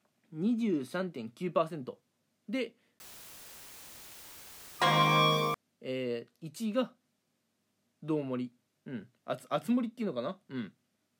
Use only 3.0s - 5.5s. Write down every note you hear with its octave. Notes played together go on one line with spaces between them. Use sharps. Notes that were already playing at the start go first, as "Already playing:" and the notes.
D#3 G#3 A#3 C4 C5 C#6 D6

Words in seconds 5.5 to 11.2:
えー、1位が どうもり、うん、あつあつ森っていうのかな、うん、